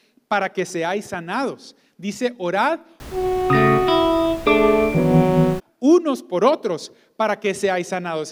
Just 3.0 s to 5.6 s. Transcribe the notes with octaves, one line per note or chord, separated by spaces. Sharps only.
F#4
C#3 A3 D#6 A#6
E4
A3 D4 G#4 D6
D#3 E3 F#3 B3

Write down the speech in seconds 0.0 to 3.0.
para que seáis sanados. Dice, orad